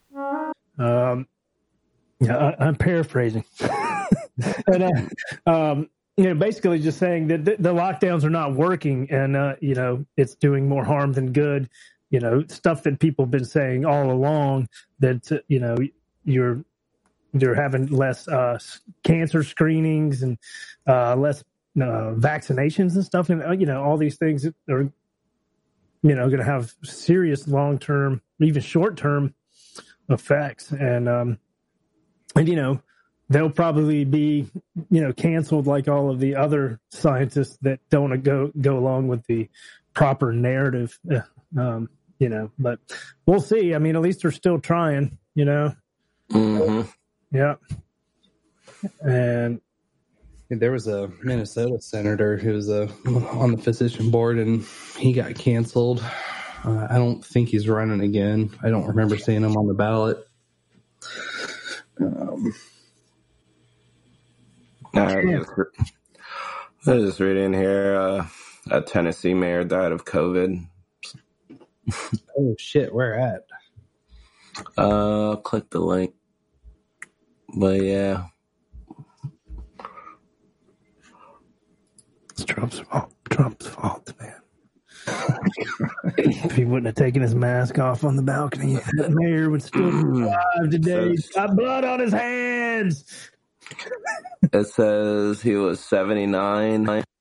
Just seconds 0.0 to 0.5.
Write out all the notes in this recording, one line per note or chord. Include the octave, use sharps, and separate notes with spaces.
C#4
D#4